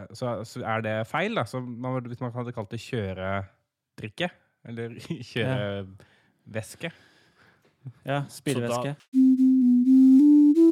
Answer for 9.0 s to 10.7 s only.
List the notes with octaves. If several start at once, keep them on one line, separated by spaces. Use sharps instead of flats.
C4
C4
B3
C4
D4
E4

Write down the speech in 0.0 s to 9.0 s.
så, så er det feil. Da. Så man, hvis man hadde kalt det kjøredrikke, eller kjørevæske, Ja, spylevæske.